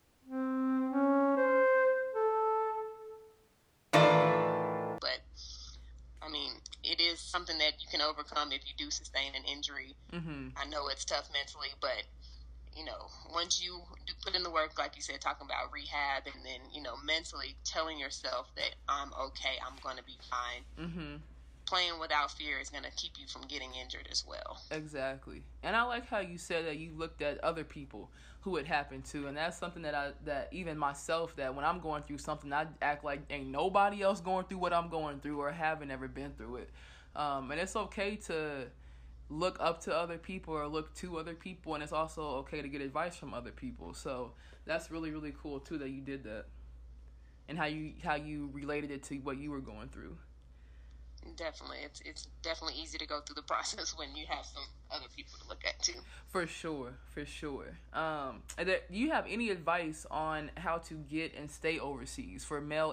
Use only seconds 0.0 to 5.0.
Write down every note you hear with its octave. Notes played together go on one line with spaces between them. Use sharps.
C4
C#4
C5
A4
A2 D#3 E3 F4 A4 D5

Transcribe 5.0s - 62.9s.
But I mean, it is something that you can overcome if you do sustain an injury. Mm-hmm. I know it's tough mentally, but you know, once you do put in the work, like you said, talking about rehab, and then you know, mentally telling yourself that I'm okay, I'm going to be fine. Mm-hmm playing without fear is going to keep you from getting injured as well. Exactly. And I like how you said that you looked at other people who it happened to and that's something that I that even myself that when I'm going through something I act like ain't nobody else going through what I'm going through or haven't ever been through it. Um, and it's okay to look up to other people or look to other people and it's also okay to get advice from other people. So that's really really cool too that you did that. And how you how you related it to what you were going through. Definitely, it's it's definitely easy to go through the process when you have some other people to look at too. For sure, for sure. Um, do you have any advice on how to get and stay overseas for male